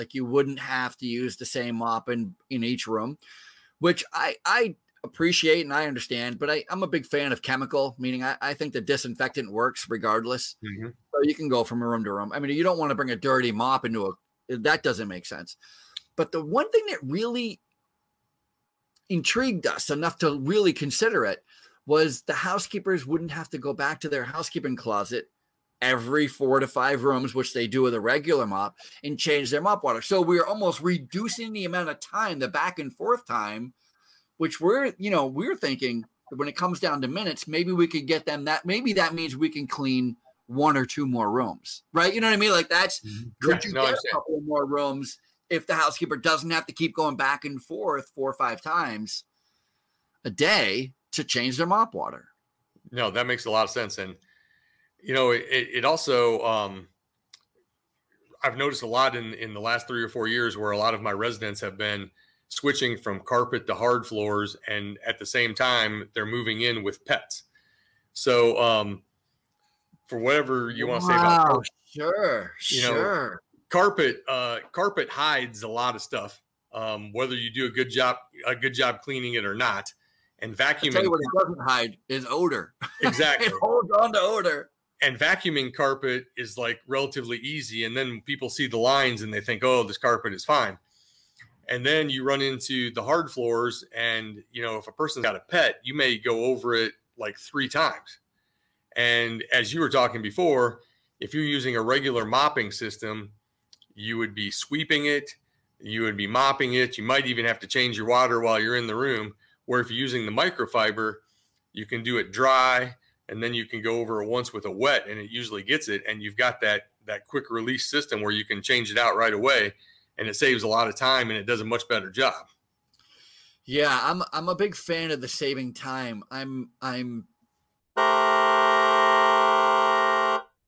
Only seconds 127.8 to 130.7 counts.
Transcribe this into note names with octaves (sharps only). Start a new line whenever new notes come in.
A3 G4 A#4 C5 A#5 F#6